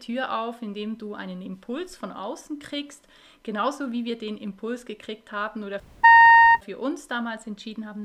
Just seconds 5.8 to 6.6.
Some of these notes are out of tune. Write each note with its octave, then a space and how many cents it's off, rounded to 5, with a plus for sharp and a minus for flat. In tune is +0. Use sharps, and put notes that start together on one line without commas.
A#5 -15